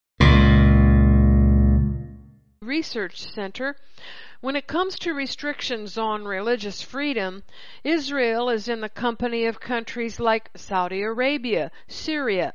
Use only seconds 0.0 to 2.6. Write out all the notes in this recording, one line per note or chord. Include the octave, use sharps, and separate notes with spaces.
C#2 A#2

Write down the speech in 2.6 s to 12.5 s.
Research Center. When it comes to restrictions on religious freedom, Israel is in the company of countries like Saudi Arabia, Syria,